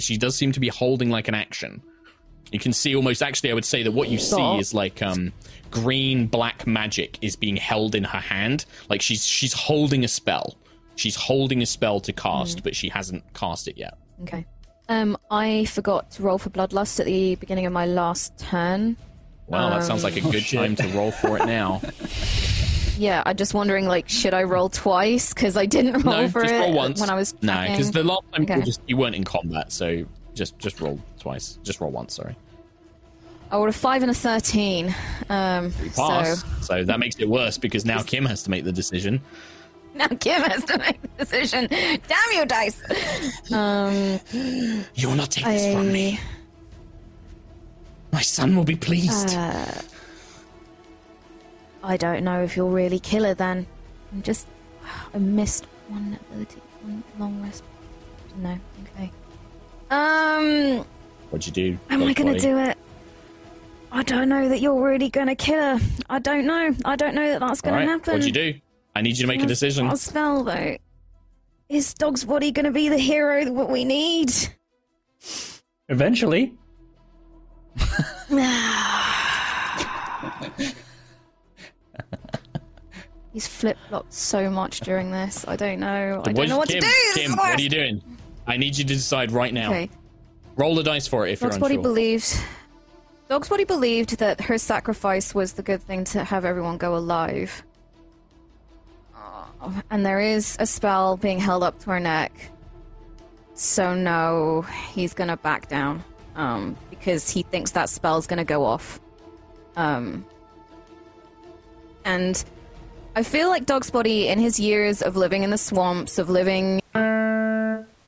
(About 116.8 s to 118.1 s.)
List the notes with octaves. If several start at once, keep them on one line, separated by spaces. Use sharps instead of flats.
A3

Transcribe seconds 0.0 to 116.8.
She does seem to be holding like an action. You can see almost. Actually, I would say that what you see is like um, green black magic is being held in her hand. Like she's she's holding a spell. She's holding a spell to cast, but she hasn't cast it yet. Okay. Um, I forgot to roll for bloodlust at the beginning of my last turn. Well, that sounds like a good shit. time to roll for it now. Yeah, I'm just wondering, like, should I roll twice? Because I didn't roll no, for just it roll once. when I was no, because the last time you, Okay. were just, you weren't in combat, so just just roll twice. Just roll once. Sorry. I rolled a five and a thirteen. Um, You so pass. So that makes it worse because now Kim has to make the decision. now Kim has to make the decision. Damn you, dice! Um, You will not take this from me. My son will be pleased. Uh, I don't know if you'll really kill her then. I'm just. I missed one ability, one long rest. No, okay. Um, What'd you do? am I gonna Body? do it? I don't know that you're really gonna kill her. I don't know. I don't know that that's gonna right. happen. What'd you do? I need you to make a What's- decision. What spell though? Is Dog's body gonna be the hero that we need? Eventually. He's flip flopped so much during this. I don't know. I don't know what Kim, to do. Kim, what are you doing? I need you to decide right now. Okay. Roll the dice for it if Dog's you're body unsure. believed. Dog's body believed that her sacrifice was the good thing to have everyone go alive. Oh, and there is a spell being held up to her neck. So no, he's gonna back down. Um, because he thinks that spell's gonna go off. Um, and I feel like Dog's body, in his years of living in the swamps, of living